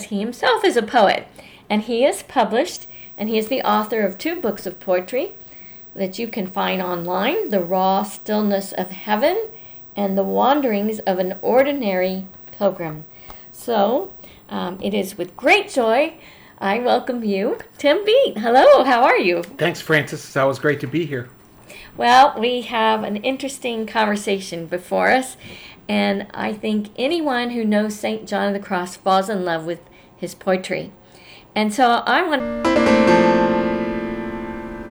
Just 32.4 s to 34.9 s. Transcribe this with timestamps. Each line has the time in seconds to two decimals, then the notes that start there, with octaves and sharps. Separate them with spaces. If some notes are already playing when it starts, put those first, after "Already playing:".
Already playing: A#3 D4
32.65 C4 E4
32.76 A#3 D4
32.86 A3 C4
33.07 F3 A3